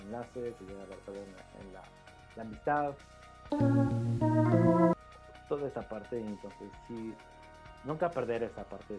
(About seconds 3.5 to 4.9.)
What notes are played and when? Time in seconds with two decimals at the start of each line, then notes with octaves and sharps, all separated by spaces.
3.52 D4
3.60 A#2 C#4
3.91 A#2
4.21 A#2 D#4
4.46 F4
4.52 F3 E4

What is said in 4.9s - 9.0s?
toda esa parte, entonces sí, nunca perder esa parte